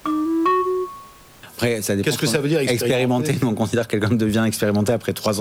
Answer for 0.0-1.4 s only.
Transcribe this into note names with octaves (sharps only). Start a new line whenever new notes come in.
D#4 D6
E4
F#4 C#6
F#4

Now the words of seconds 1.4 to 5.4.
Après, ça dépend. Qu'est-ce que ça veut dire, expérimenté expérimenté On considère que quelqu'un devient expérimenté après trois